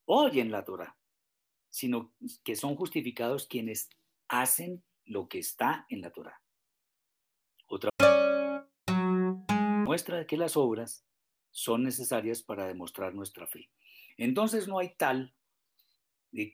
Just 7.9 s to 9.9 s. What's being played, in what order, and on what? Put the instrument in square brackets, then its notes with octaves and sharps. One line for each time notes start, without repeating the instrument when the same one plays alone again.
[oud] C#4 D5
F#3
G#3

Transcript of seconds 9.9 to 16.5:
muestra de que las obras son necesarias para demostrar nuestra fe. Entonces no hay tal de